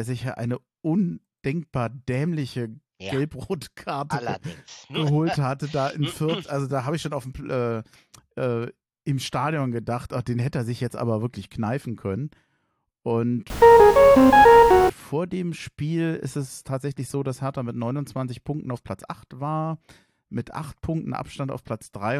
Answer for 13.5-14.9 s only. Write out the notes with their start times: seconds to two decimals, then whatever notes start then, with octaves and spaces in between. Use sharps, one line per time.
13.62 A#4
13.80 G#4
13.96 C#5
14.16 C4
14.33 G#5
14.45 A#4
14.70 F#4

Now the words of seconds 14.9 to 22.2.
vor dem Spiel ist es tatsächlich so, dass Hertha mit 29 Punkten auf Platz 8 war, mit 8 Punkten Abstand auf Platz 3